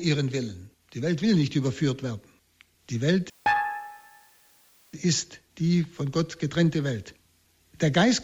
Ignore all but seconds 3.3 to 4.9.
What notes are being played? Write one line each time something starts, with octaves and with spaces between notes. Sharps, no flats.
G#5 A5